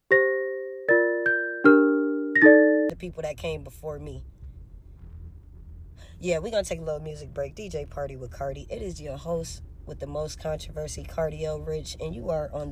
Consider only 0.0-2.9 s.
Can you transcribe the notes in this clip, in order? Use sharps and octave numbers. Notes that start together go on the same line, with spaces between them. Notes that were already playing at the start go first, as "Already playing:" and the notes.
G4 C5 A#6
F4 A#4 D5 A6
G6
D4 G4 A#4 F6
A#6
D#4 A4 D5 A6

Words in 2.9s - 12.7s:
the people that came before me. Yeah, we're gonna take a little music break. DJ Party with Cardi. It is your host with the most controversy, Kardiel Rich, and you are on